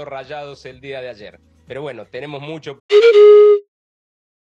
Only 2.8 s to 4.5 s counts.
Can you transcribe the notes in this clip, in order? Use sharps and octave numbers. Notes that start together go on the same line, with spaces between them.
G#4
A#4
G#4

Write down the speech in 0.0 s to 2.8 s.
Rayados el día de ayer. Pero bueno, tenemos mucho